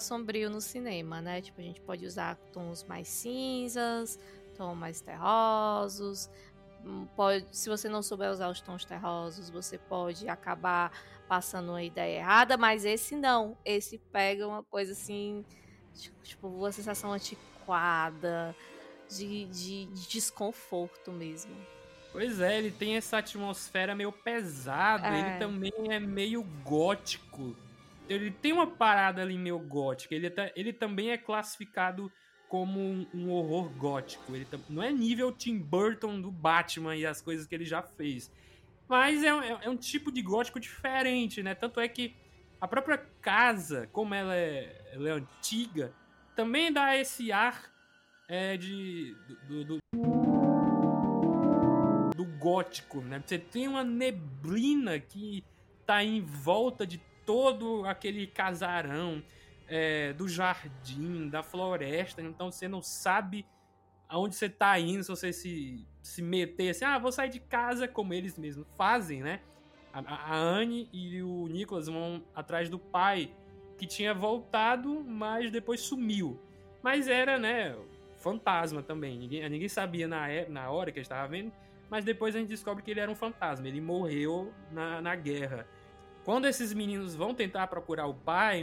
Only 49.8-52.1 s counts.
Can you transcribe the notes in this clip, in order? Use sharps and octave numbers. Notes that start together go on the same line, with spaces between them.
A#3
D#3 B3
C4
G3 A#3 D4
C#4
D#3 D4
G3 A#3
D#3 D#4
G3 A#3
D#3 E4
C#4
G3 A#3 D4
D#4
C3 E4
D#3 G#3